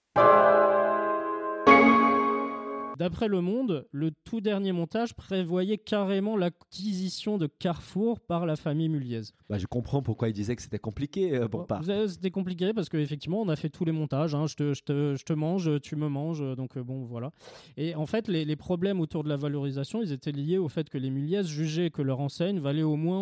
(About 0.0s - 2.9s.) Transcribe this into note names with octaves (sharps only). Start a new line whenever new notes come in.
G#3 E4 G4 C5 D5 G5 G#5
A#3 C#4 G#4 C#6 C#7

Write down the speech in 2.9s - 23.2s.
d'après Le Monde, le tout dernier montage prévoyait carrément l'acquisition de Carrefour par la famille Muliez. Bah, je comprends pourquoi il disait que c'était compliqué euh, pour pas. Vous- C'était compliqué parce qu'effectivement, on a fait tous les montages. hein. Je, te, je, te, je te mange, tu me manges. Donc, euh, bon, voilà. Et en fait, les, les problèmes autour de la valorisation, ils étaient liés au fait que les Muliez jugeaient que leur enseigne valait au moins